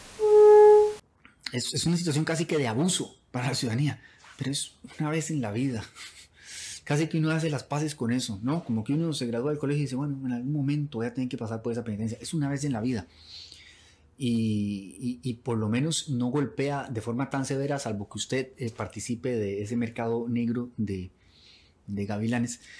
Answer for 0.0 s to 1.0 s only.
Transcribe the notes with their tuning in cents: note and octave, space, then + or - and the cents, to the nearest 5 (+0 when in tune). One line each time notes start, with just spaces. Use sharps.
G#4 +25